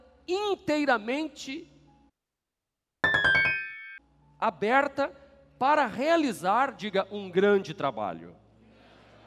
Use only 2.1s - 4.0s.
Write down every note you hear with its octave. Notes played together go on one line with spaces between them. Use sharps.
A6
G#6
G6
C#7
D#7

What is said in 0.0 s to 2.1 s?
inteiramente